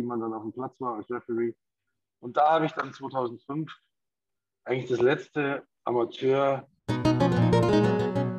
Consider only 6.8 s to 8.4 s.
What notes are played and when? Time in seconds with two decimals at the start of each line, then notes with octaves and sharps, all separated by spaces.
6.89 B2 D#4
7.05 B2 D#4
7.20 F3 C#4
7.32 B3
7.36 A#2
7.42 D#4
7.53 A#2 A#4
7.63 F4
7.69 G#3 D#4
7.83 F#3 B3
7.99 F#3 B3
8.15 B2 C#4